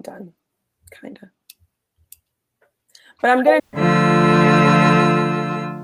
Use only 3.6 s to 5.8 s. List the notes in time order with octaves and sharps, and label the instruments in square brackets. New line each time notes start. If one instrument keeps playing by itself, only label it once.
[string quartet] D3 F3 A3 F4 E6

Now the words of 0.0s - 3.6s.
done. Kind of. But I'm going